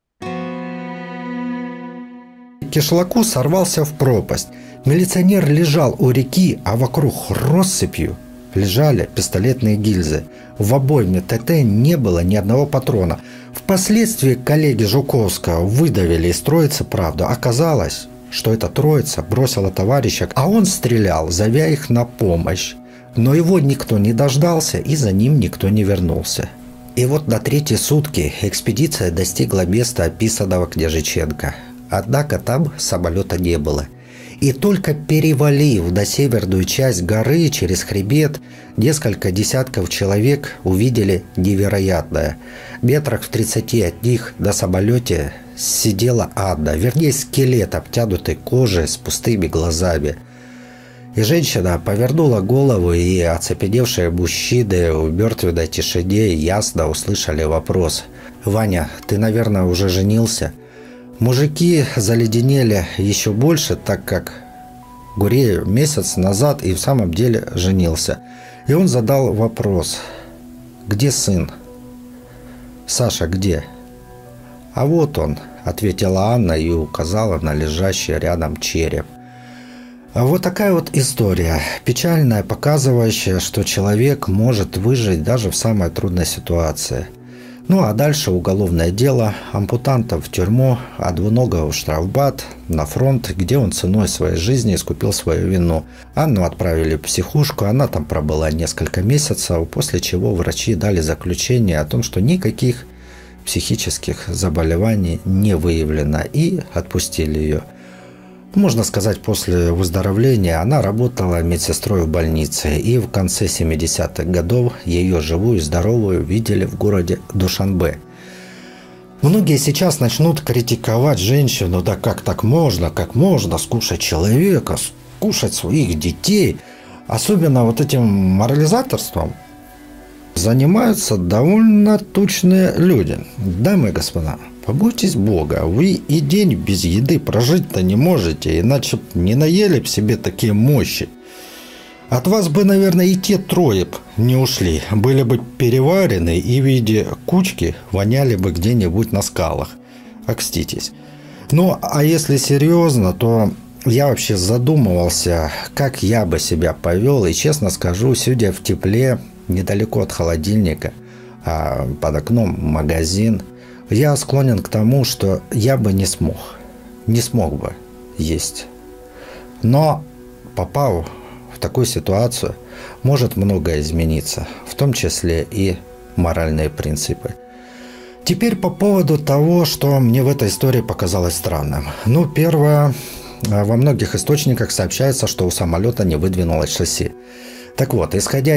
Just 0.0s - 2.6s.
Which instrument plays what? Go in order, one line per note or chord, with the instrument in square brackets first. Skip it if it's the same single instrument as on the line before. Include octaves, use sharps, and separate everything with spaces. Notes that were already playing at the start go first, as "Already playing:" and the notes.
[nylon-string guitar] F3 F#4 [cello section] B3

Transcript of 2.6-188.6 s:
к кишлаку сорвался в пропасть. Милиционер лежал у реки, а вокруг россыпью лежали пистолетные гильзы. В обойме ТТ не было ни одного патрона. Впоследствии коллеги Жуковского выдавили из троицы правду. Оказалось, что эта троица бросила товарища, а он стрелял, зовя их на помощь. Но его никто не дождался, и за ним никто не вернулся. И вот на третьи сутки экспедиция достигла места, описанного Княжиченко. Однако там самолета не было. И только перевалив до северную часть горы через хребет, несколько десятков человек увидели невероятное. Метрах в 30 от них на самолете сидела Анна, вернее скелет, обтянутый кожей с пустыми глазами. И женщина повернула голову, и оцепеневшие мужчины в мертвенной тишине ясно услышали вопрос. «Ваня, ты, наверное, уже женился?» Мужики заледенели еще больше, так как Гуреев месяц назад и в самом деле женился. И он задал вопрос. «Где сын?» «Саша, где?» «А вот он»,— ответила Анна и указала на лежащий рядом череп. А вот такая вот история, печальная, показывающая, что человек может выжить даже в самой трудной ситуации. Ну а дальше уголовное дело, ампутантов в тюрьму, а двуногого в штрафбат, на фронт, где он ценой своей жизни искупил свою вину. Анну отправили в психушку, она там пробыла несколько месяцев, после чего врачи дали заключение о том, что никаких психических заболеваний не выявлено и отпустили ее. Можно сказать, после выздоровления она работала медсестрой в больнице, и в конце 70-х годов ее живую и здоровую видели в городе Душанбе. Многие сейчас начнут критиковать женщину, да как так можно, как можно скушать человека, скушать своих детей, особенно вот этим морализаторством– занимаются довольно тучные люди. Дамы и господа, побойтесь Бога, вы и день без еды прожить-то не можете, иначе не наели б себе такие мощи. От вас бы, наверное, и те трое б не ушли, были бы переварены и в виде кучки воняли бы где-нибудь на скалах. Окститесь. Ну, а если серьезно, то я вообще задумывался, как я бы себя повел, и честно скажу, сидя в тепле, недалеко от холодильника, а под окном магазин, я склонен к тому, что я бы не смог, не смог бы есть. Но попав в такую ситуацию, может многое измениться, в том числе и моральные принципы. Теперь по поводу того, что мне в этой истории показалось странным. Ну, первое, во многих источниках сообщается, что у самолета не выдвинулось шасси. Так вот, исходя